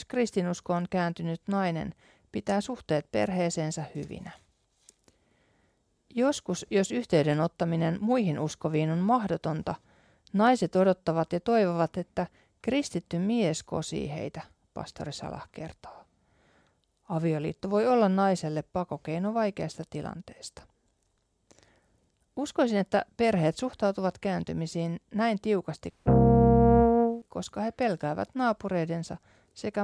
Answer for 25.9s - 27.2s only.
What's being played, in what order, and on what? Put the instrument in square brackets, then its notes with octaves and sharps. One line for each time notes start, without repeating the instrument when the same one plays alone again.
[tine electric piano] C2 [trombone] A#3